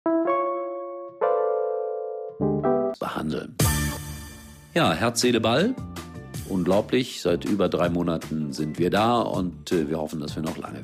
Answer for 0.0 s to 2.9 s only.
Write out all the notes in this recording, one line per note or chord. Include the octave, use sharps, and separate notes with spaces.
E4
F4 C#5 C#6
A4 B4 C5 D5 F5
D2 D3 G#3 G4
B3 G4 E5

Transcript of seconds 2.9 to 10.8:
behandeln. Ja, Herz, Seele, Ball unglaublich. Seit über drei Monaten sind wir da und äh, wir hoffen, dass wir noch lange